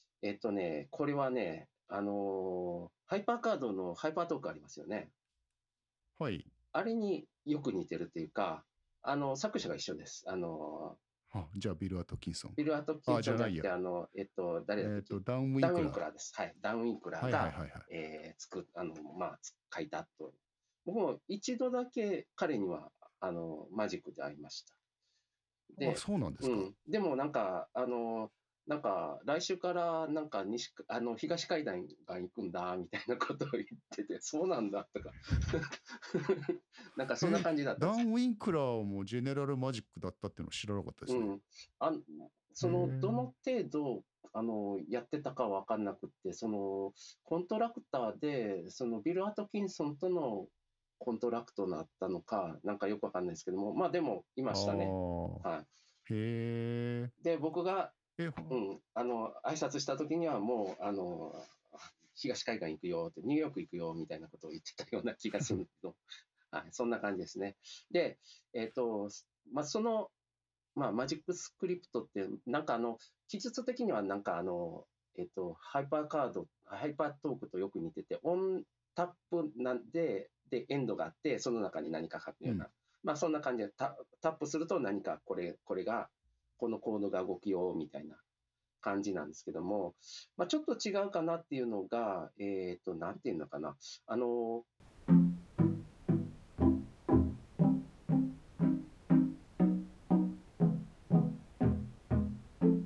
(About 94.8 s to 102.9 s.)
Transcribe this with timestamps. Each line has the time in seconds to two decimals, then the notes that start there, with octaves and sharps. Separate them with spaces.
95.08 F3 A3 C4
95.58 G#2 D#3 G3 B3 E4
96.08 G#2 D#3 G3 B3 E4
96.58 E2 B2 G#3 C4 E4
97.09 E2 B2 G#3 C4 E4
97.59 D#3 G3 C4
98.09 D#3 G3 C4
98.59 E3 G3 C4 D#4
99.10 E3 G3 C4 D#4
99.60 F#3 B3 D#4
100.11 F#3 B3 D#4
100.60 C#3 E3 G#3 B3
101.11 C#3 E3 G#3 B3
101.61 E2 B2 G#3 B3
102.11 E2 B2 G#3 B3
102.61 F3 G#3 C4 E4 A4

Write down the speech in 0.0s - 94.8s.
えっとね、これはね、あのーハイパーカードのハイパートークありますよね。はい。あれによく似てるっていうか、あの、作者が一緒です。あのあじゃあビル・アトキンソンー、。ビル・アトキンソンじゃなくて、あの、えっと、誰だっけ？えっと、ダウンウィンクラー。です。はい。ダウン・ウィンクラーはいが、はいはいはい。えー作っあの、まあ、つ書いたと。僕も一度だけ彼には、あの、マジックで会いました。であ、、そうなんですか。うん。でもなんか、あの、なんか、来週からなんか西、あの、東海岸が行くんだ、みたいなことを言ってて、 そうなんだ、とか。なんかそんな感じだったダウンウィンクラーもジェネラルマジックだったっていうの知らなかったですね。うん、あそのどの程度あのやってたかは分かんなくってそのコントラクターでそのビル・アトキンソンとのコントラクトだったのかなんかよく分かんないですけどもまあでもいましたね。はへえ。い、で僕が、え、うん、あの挨拶した時にはもうあの東海岸行くよってニューヨーク行くよみたいなことを言ってたような気がするけど、はい、そんな感じですね。で、えっ、と、まあ、その、まあ、マジックスクリプトって、なんかあの、記述的にはなんかあの、えっ、と、ハイパーカード、ハイパートークとよく似てて、オンタップなんで、で、エンドがあって、その中に何か書くような、うん。まあ、そんな感じでタ、タップすると何かこれ、これが、このコードが動きようみたいな感じなんですけども、まあ、ちょっと違うかなっていうのが、えっ、と、なんていうのかな、あの、